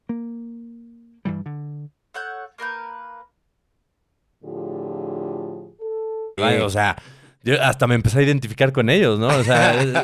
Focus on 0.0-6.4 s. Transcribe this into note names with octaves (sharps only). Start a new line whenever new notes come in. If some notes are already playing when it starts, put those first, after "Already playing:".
A#3
G2 E3 G3
D3
A4 C#5 F#5 G6
A#3 A#4 B4 G6
A2 D3 F3 F4 G4 G#4
A4